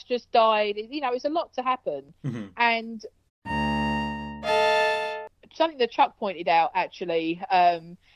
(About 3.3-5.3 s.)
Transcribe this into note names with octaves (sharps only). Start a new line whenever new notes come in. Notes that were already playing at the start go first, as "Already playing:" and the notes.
D2 A#5
A4 D#5 F5 A5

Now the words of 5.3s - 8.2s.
something that Chuck pointed out actually um,